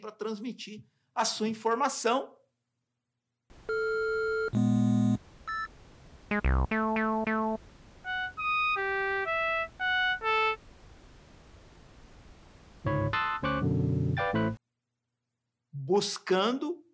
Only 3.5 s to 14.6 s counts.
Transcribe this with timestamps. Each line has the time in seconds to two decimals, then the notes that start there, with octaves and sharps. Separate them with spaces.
3.69 A4 F6
4.53 A#2 G#3 B3
5.48 E6 A6
6.31 G#3
6.44 C2
6.71 A3
6.96 A3
7.27 A3
8.05 F#5
8.39 D#6
8.76 G4
9.26 E5
9.80 F#5
10.23 A4
12.85 G1 C#2 G#2 C#5 B5
13.13 A5 C6 D#6 E6 F#6 A6
13.43 D2 C#4 C5 C#6 D6 F#6
13.61 F#2 B2 D3
14.17 B4 D5 F5 G5 A6
14.33 A1 A2 A3 C5 B5 F#6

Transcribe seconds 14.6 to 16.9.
buscando